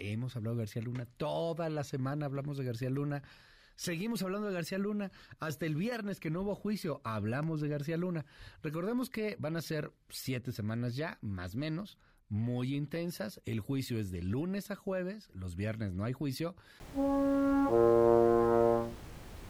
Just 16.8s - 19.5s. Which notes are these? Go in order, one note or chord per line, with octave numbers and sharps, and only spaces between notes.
C#4
A#2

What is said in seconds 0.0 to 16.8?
Hemos hablado de García Luna. Toda la semana hablamos de García Luna. Seguimos hablando de García Luna. Hasta el viernes que no hubo juicio, hablamos de García Luna. Recordemos que van a ser siete semanas ya, más menos, muy intensas. El juicio es de lunes a jueves, los viernes no hay juicio.